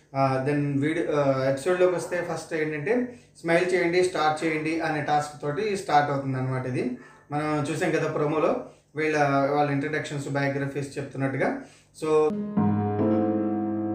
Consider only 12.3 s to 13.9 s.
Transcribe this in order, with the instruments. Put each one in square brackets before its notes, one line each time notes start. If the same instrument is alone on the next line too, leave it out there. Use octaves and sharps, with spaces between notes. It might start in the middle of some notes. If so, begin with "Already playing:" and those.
Already playing: [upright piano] G#3
G#2
[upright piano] A3 [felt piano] C4 E4